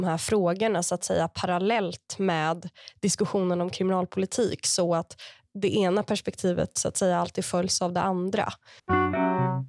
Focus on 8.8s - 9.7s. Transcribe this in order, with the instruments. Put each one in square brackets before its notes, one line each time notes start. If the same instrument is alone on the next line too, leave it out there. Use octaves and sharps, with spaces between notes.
[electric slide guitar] F#2 D4 [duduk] F#4
[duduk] F#3 [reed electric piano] C#4 E5 [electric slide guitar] F#4 G4
[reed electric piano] C3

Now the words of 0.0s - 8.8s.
här frågorna så att säga parallellt med diskussionen om kriminalpolitik så att det ena perspektivet så att säga alltid följs av det andra.